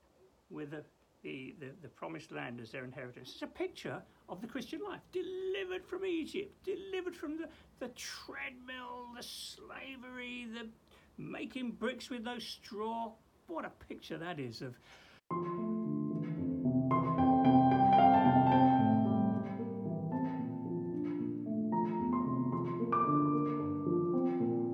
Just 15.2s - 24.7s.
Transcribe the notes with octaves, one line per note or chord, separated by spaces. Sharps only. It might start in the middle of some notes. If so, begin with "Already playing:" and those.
F3 C6
A3
D3
E3
F2
C3
E3 C6
F2 G5
C3 G5
G3 G5
G5
F2 F5
A5
C3 G5
A5
C4 G5
A2
G3
G3
A#3
E3
C4 A5
A#2
F3
D4
A#2
A3
F3 A#5
E2
C6
C3
F3 C6
A#3
D6
D3
A#3
G2
F3
C4
A#2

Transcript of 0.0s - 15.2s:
with the, the, the, the promised land as their inheritance. It's a picture of the Christian life, delivered from Egypt, delivered from the, the treadmill, the slavery, the making bricks with no straw. What a picture that is of,